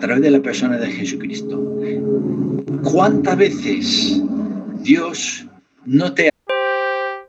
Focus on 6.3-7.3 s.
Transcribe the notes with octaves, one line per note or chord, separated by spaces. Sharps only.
G4 C5